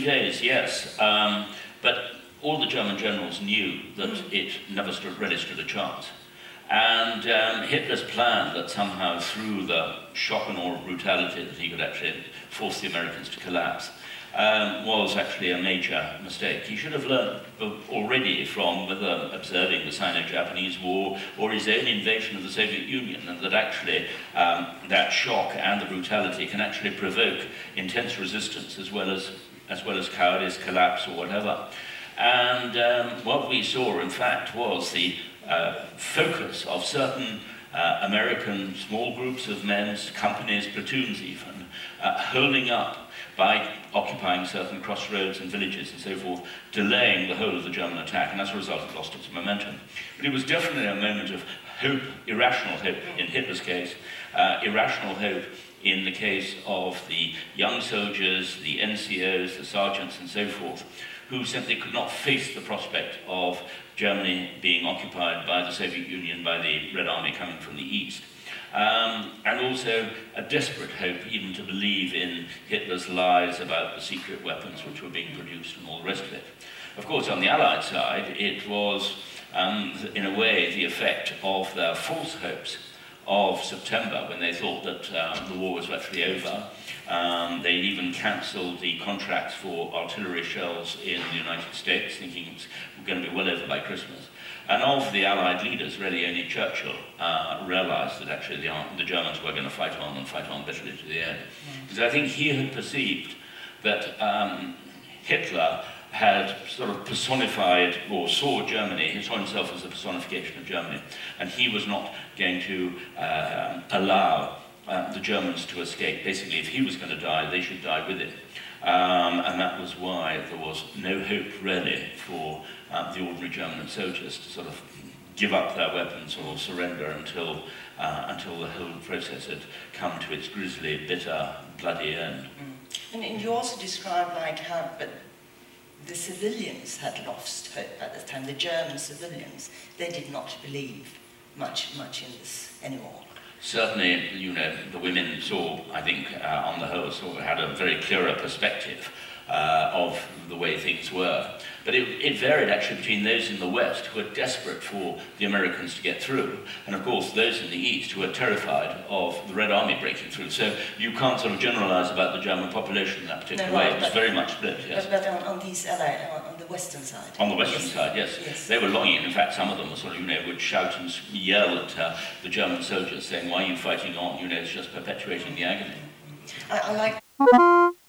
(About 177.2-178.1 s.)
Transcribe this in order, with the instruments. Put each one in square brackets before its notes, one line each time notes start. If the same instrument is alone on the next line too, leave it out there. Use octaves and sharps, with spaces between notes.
[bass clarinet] C#4
B4
B3
F4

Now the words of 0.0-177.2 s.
days, yes, um, but all the German generals knew that it never stood, really stood a chance. And um, Hitler's plan that somehow through the shock and awe of brutality that he could actually force the Americans to collapse um, was actually a major mistake. He should have learned already from whether observing the Sino-Japanese War or his own invasion of the Soviet Union, and that actually um, that shock and the brutality can actually provoke intense resistance as well as as well as cowardice, collapse, or whatever. And um, what we saw, in fact, was the uh, focus of certain uh, American small groups of men, companies, platoons even, uh, holding up by occupying certain crossroads and villages and so forth, delaying the whole of the German attack, and as a result it lost its momentum. But it was definitely a moment of hope, irrational hope in Hitler's case, uh, irrational hope in the case of the young soldiers, the NCOs, the sergeants and so forth, who simply could not face the prospect of Germany being occupied by the Soviet Union, by the Red Army coming from the east. Um, and also a desperate hope even to believe in Hitler's lies about the secret weapons which were being produced and all the rest of it. Of course, on the Allied side, it was, um, in a way, the effect of their false hopes of September when they thought that um, the war was virtually over. Um, they even cancelled the contracts for artillery shells in the United States, thinking it was going to be well over by Christmas. And of the Allied leaders, really only Churchill uh, realized that actually the, the Germans were going to fight on and fight on bitterly to the end. Because I think he had perceived that um, Hitler had sort of personified or saw Germany, he saw himself as the personification of Germany, and he was not going to uh, allow uh, the Germans to escape. Basically, if he was going to die, they should die with him. Um, and that was why there was no hope really for um, the ordinary German soldiers to sort of give up their weapons or surrender until, uh, until the whole process had come to its grisly, bitter, bloody end. And, and you also describe like how, but the civilians had lost hope at the time. The German civilians, they did not believe much, much in this anymore. Certainly, you know, the women saw, I think, uh, on the whole, saw, had a very clearer perspective uh, of the way things were. But it, it varied actually between those in the West who were desperate for the Americans to get through, and of course those in the East who were terrified of the Red Army breaking through. So you can't sort of generalize about the German population in that particular No, way. right, It was very much split, yes. But, but on, on these on, on the western side. On the western Yes. side, yes. Yes. They were longing. In fact, some of them were sort of, you know, would shout and yell at uh, the German soldiers, saying, "Why are you fighting on? You know, it's just perpetuating the agony." I, I like